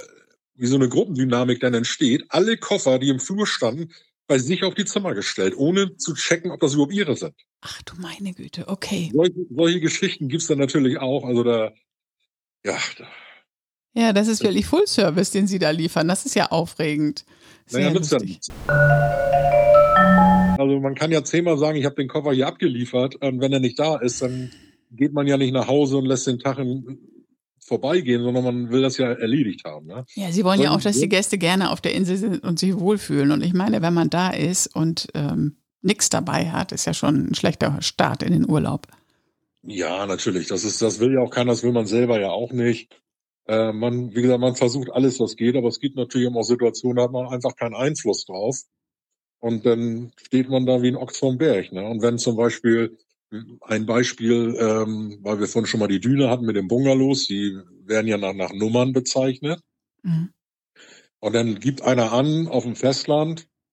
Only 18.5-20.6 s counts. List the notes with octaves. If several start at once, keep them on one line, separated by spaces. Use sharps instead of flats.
D3
F5
C#5
F5
D5
E6
F#3
E2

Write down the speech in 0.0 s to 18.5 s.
wie so eine Gruppendynamik dann entsteht, alle Koffer, die im Flur standen, bei sich auf die Zimmer gestellt, ohne zu checken, ob das überhaupt ihre sind. Ach du meine Güte, okay. Solche, solche Geschichten gibt's dann natürlich auch. Also da, ja. Da, ja, das ist wirklich Full Service, den Sie da liefern. Das ist ja aufregend. Sehr naja, nützt ja nichts.